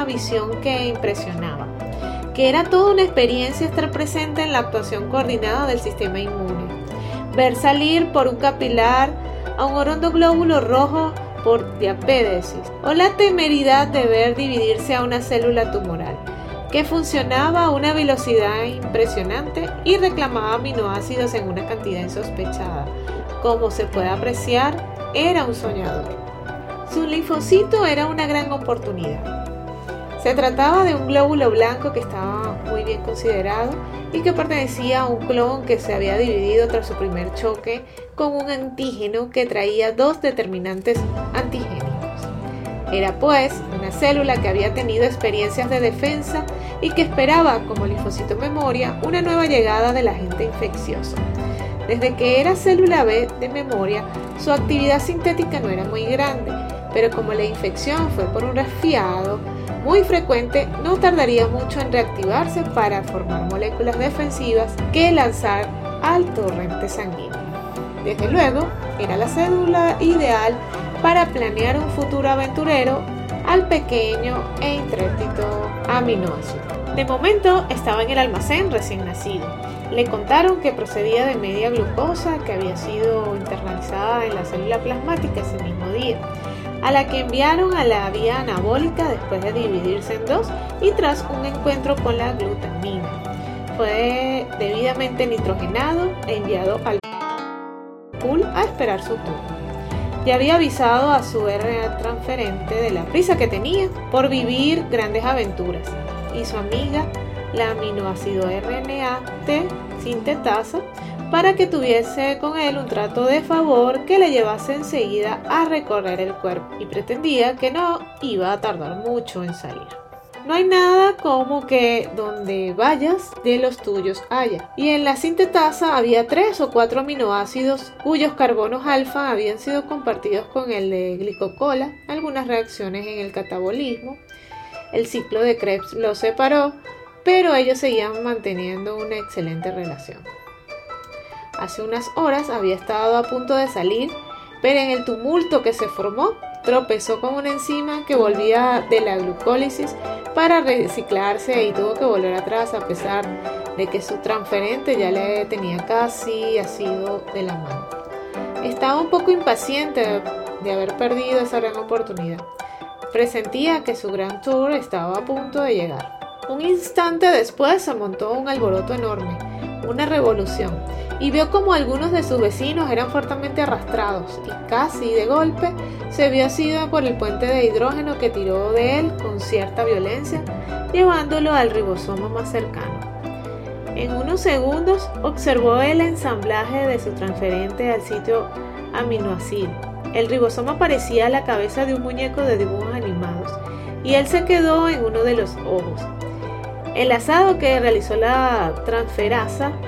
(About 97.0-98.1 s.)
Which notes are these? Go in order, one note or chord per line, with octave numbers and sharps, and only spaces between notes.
A3
F#3
D#4
A#3
C#4